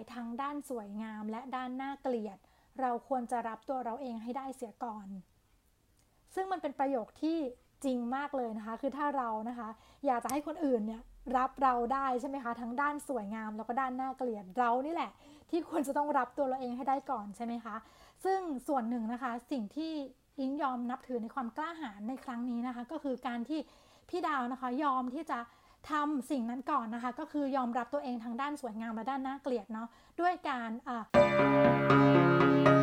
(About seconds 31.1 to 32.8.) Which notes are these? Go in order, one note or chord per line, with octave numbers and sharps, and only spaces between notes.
C#2 D5
C#3
C#2
C#3
F3
C#3
C#3 D#5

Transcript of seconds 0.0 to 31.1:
ทั้งด้านสวยงามและด้านน่าเกลียดเราควรจะรับตัวเราเองให้ได้เสียก่อนซึ่งมันเป็นประโยคที่จริงมากเลยนะคะ คือถ้าเรานะคะอยากจะให้คนอื่นเนี่ยรับเราได้ใช่ไหมคะ ทั้งด้านสวยงามแล้วก็ด้านน่าเกลียดเรานี่แหละที่ควรจะต้องรับตัวเราเองให้ได้ก่อนใช่ไหมคะซึ่งส่วนหนึ่งนะคะสิ่งที่อิงยอมนับถือในความกล้าหาญในครั้งนี้นะคะ ก็คือการที่พี่ดาวนะคะยอมที่จะทำสิ่งนั้นก่อนนะคะ ก็คือยอมรับตัวเองทางด้านสวยงามและด้านน่าเกลียดเนาะด้วยการ